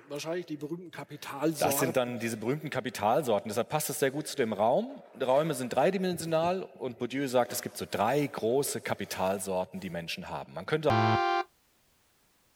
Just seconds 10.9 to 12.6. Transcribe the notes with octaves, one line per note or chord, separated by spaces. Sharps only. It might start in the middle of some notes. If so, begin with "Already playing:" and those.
Already playing: A2 F4 G4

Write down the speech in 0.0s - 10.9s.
wahrscheinlich die berühmten Kapitalsorten. Das sind dann diese berühmten Kapitalsorten. Deshalb passt es sehr gut zu dem Raum. Die Räume sind dreidimensional und Bourdieu sagt, es gibt so drei große Kapitalsorten, die Menschen haben. Man könnte